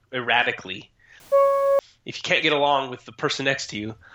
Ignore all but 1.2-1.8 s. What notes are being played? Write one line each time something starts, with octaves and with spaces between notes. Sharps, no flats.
C#5